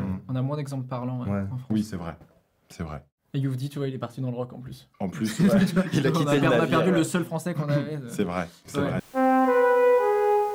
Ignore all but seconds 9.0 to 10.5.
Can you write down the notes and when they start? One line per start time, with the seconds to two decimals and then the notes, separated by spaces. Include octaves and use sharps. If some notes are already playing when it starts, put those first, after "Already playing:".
9.15 C4
9.47 B4
9.99 G#4